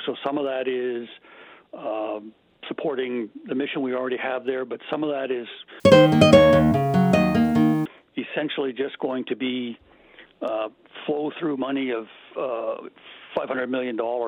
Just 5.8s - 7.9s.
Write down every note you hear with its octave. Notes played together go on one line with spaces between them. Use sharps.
C#5
D#3 C5
A#3
D#5
D#2 C#5
D#2
C#3
F#3
D#2 D#5
A#3
D#3